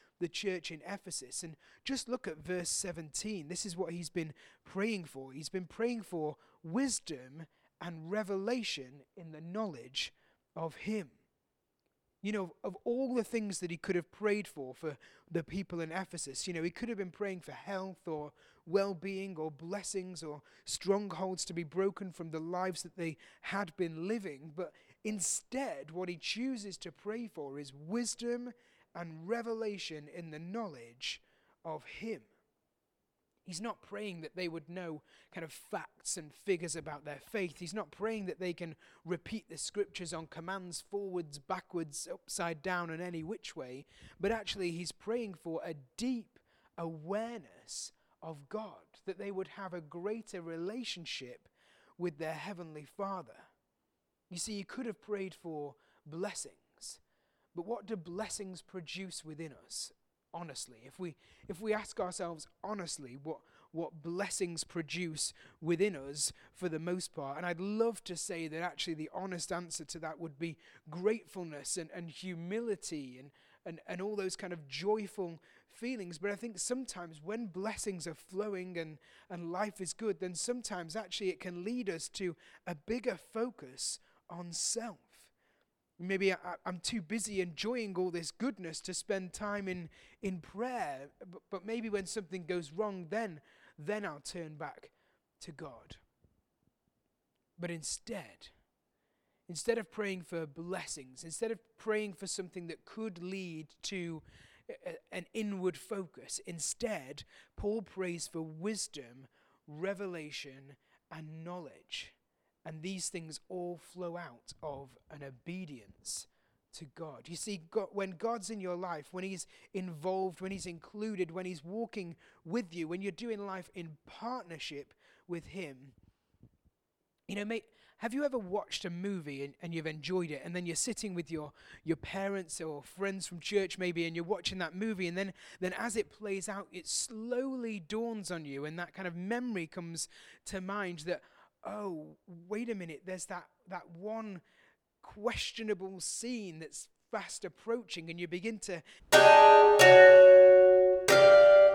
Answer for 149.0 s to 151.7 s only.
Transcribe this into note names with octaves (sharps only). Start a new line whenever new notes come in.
D4 D#4 G4 G#4
F#4 C#5
G4 D5 F5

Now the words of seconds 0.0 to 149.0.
the church in Ephesus. And just look at verse 17. This is what he's been praying for. He's been praying for wisdom and revelation in the knowledge of him you know, of all the things that he could have prayed for for the people in Ephesus, you know, he could have been praying for health or well being or blessings or strongholds to be broken from the lives that they had been living. But instead, what he chooses to pray for is wisdom and revelation in the knowledge of him. He's not praying that they would know kind of facts and figures about their faith. He's not praying that they can repeat the scriptures on commands forwards, backwards, upside down, and any which way. But actually, he's praying for a deep awareness of God, that they would have a greater relationship with their Heavenly Father. You see, he could have prayed for blessings, but what do blessings produce within us? Honestly, if we if we ask ourselves honestly what what blessings produce within us for the most part, and I'd love to say that actually the honest answer to that would be gratefulness and, and humility and, and, and all those kind of joyful feelings. But I think sometimes when blessings are flowing and, and life is good, then sometimes actually it can lead us to a bigger focus on self Maybe I, am too busy enjoying all this goodness to spend time in, in prayer. But, but maybe when something goes wrong, then, then I'll turn back to God. But instead, instead of praying for blessings, instead of praying for something that could lead to an inward focus, instead, Paul prays for wisdom, revelation, and knowledge. And these things all flow out of an obedience to God. You see, God, when God's in your life, when He's involved, when He's included, when He's walking with you, when you're doing life in partnership with Him, you know, mate, have you ever watched a movie and, and you've enjoyed it, and then you're sitting with your, your parents or friends from church maybe, and you're watching that movie, and then, then as it plays out, it slowly dawns on you, and that kind of memory comes to mind that, oh, wait a minute, there's that, that one questionable scene that's fast approaching and you begin to